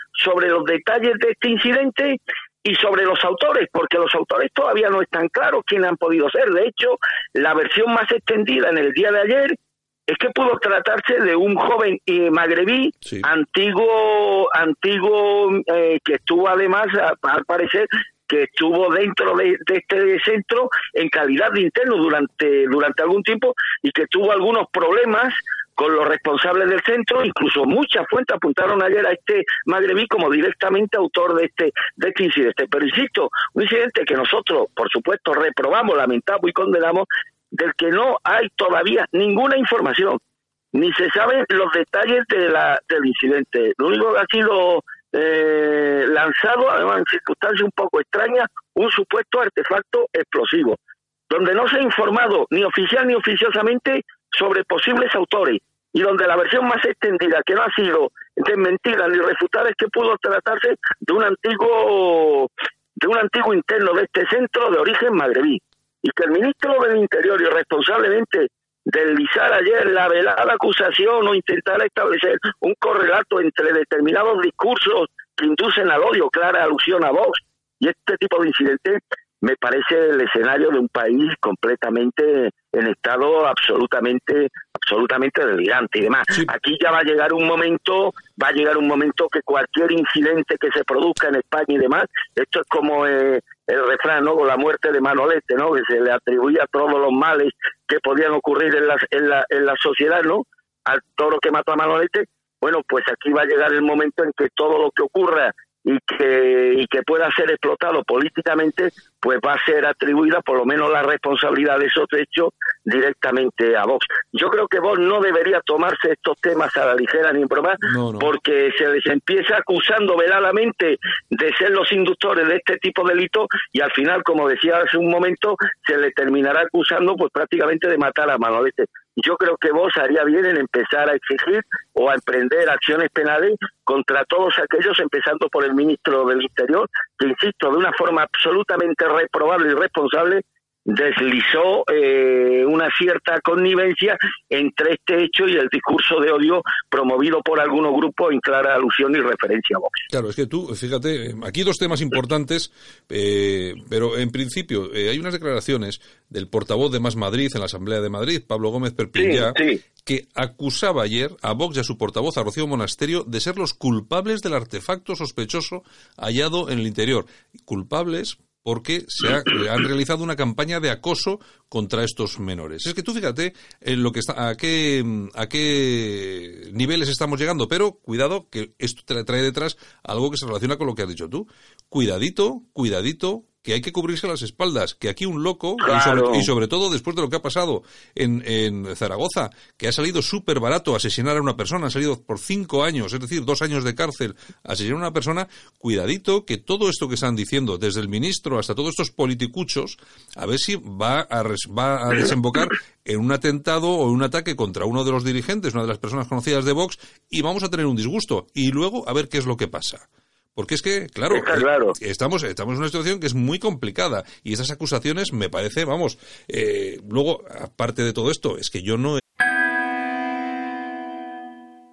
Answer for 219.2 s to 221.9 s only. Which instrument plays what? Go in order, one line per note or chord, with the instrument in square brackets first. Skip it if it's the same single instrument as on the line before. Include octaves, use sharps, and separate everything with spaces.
[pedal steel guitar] B3 G6 [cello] C4 E4 [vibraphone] F#5 [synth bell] G#6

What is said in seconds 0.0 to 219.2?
sobre los detalles de este incidente y sobre los autores, porque los autores todavía no están claros quiénes han podido ser. De hecho, la versión más extendida en el día de ayer es que pudo tratarse de un joven eh, magrebí, antiguo, antiguo eh, que estuvo además, al parecer, que estuvo dentro de, este centro en calidad de interno durante, durante algún tiempo y que tuvo algunos problemas con los responsables del centro, incluso muchas fuentes apuntaron ayer a este magrebí como directamente autor de este, de este incidente. Pero insisto, un incidente que nosotros, por supuesto, reprobamos, lamentamos y condenamos, del que no hay todavía ninguna información, ni se saben los detalles de la, del incidente. Lo único que ha sido eh, lanzado, además en circunstancias un poco extrañas, un supuesto artefacto explosivo, donde no se ha informado ni oficial ni oficiosamente sobre posibles autores y donde la versión más extendida, que no ha sido desmentida ni refutada, es que pudo tratarse de un antiguo de un antiguo interno de este centro de origen magrebí y que el ministro del Interior irresponsablemente deslizar ayer la velada acusación o intentar establecer un correlato entre determinados discursos que inducen al odio, clara alusión a Vox y este tipo de incidentes, me parece el escenario de un país completamente en estado absolutamente absolutamente delirante y demás. Aquí ya va a llegar un momento, va a llegar un momento que cualquier incidente que se produzca en España y demás, esto es como eh, el refrán, ¿no? Con la muerte de Manolete, ¿no? Que se le atribuía todos los males que podían ocurrir en la, en la, en la sociedad, ¿no? Al toro que mató a Manolete. Bueno, pues aquí va a llegar el momento en que todo lo que ocurra y que, y que pueda ser explotado políticamente, pues va a ser atribuida por lo menos la responsabilidad de esos hechos directamente a Vox. Yo creo que Vox no debería tomarse estos temas a la ligera ni en broma, porque se les empieza acusando veladamente de ser los inductores de este tipo de delitos y al final, como decía hace un momento, se le terminará acusando pues prácticamente de matar a Manolete yo creo que vos haría bien en empezar a exigir o a emprender acciones penales contra todos aquellos, empezando por el ministro del Interior, que, insisto, de una forma absolutamente reprobable y irresponsable, deslizó eh, una cierta connivencia entre este hecho y el discurso de odio promovido por algunos grupos en clara alusión y referencia a Vox. Claro, es que tú, fíjate, aquí dos temas importantes, eh, pero en principio eh, hay unas declaraciones del portavoz de Más Madrid en la Asamblea de Madrid, Pablo Gómez Perpilla, que acusaba ayer a Vox y a su portavoz, a Rocío Monasterio, de ser los culpables del artefacto sospechoso hallado en el interior. Culpables porque se ha, han realizado una campaña de acoso contra estos menores. Es que tú fíjate en lo que está, a qué, a qué niveles estamos llegando, pero cuidado que esto trae detrás algo que se relaciona con lo que has dicho tú. Cuidadito, cuidadito, que hay que cubrirse las espaldas, que aquí un loco, y, sobre, todo después de lo que ha pasado en, en Zaragoza, que ha salido súper barato asesinar a una persona, ha salido por cinco años, es decir, dos años de cárcel, asesinar a una persona, cuidadito que todo esto que están diciendo, desde el ministro hasta todos estos politicuchos, a ver si va a, va a desembocar en un atentado o en un ataque contra uno de los dirigentes, una de las personas conocidas de Vox, y vamos a tener un disgusto, y luego a ver qué es lo que pasa. Porque es que, claro, eh, estamos, estamos en una situación que es muy complicada y esas acusaciones me parece, vamos, eh, luego, aparte de todo esto, es que yo no,